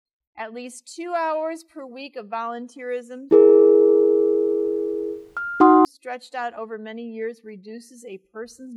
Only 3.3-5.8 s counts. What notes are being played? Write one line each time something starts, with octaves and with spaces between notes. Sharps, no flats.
E4 G#4 A#4
F6
D#4 F#4 F#5 C6 D#6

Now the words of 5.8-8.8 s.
stretched out over many years reduces a person's